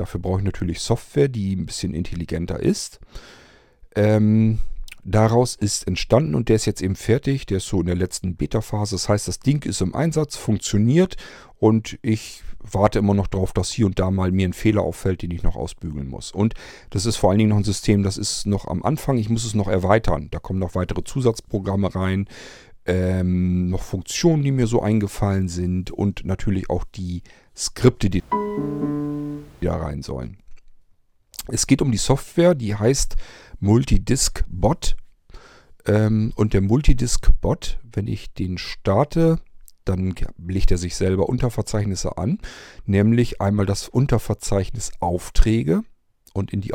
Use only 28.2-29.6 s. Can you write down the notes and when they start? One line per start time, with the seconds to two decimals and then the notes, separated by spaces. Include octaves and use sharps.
28.32 G#3 B5
28.57 D3
28.81 D3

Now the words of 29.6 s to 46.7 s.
da rein sollen. Es geht um die Software, die heißt Multidisk Bot. Ähm, und der Multidisk Bot, wenn ich den starte, dann legt er sich selber Unterverzeichnisse an, nämlich einmal das Unterverzeichnis Aufträge. Und in die